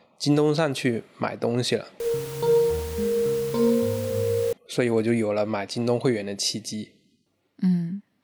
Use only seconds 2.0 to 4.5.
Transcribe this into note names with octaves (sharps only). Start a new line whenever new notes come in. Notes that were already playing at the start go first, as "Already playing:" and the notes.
Already playing: A#4
C#3
E3 A#4
D#2
G#3
C#3
A#3 A#4 C5
G#2
G#2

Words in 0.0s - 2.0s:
京东上去买东西了，